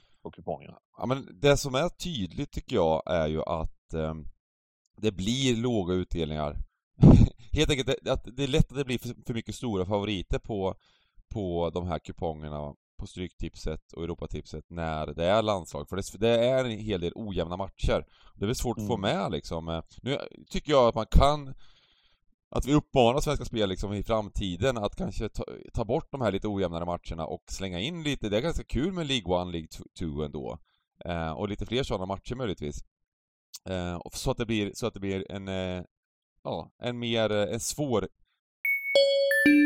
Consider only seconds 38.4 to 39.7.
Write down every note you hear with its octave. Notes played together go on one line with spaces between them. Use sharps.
C#7
C#5
A6
D4